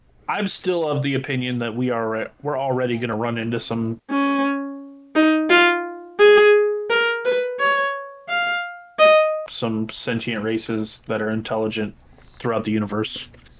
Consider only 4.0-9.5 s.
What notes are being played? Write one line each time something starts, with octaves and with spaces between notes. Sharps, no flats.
C#4
D#4
F4
G#4
A#4
B4
C#5
F5
D#5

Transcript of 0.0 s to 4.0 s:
I'm still of the opinion that we are we're already going to run into some